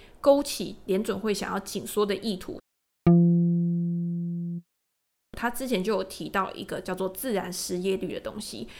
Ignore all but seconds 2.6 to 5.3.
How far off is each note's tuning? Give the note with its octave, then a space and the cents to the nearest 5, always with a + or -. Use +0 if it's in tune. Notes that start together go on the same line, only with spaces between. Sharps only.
F3 -30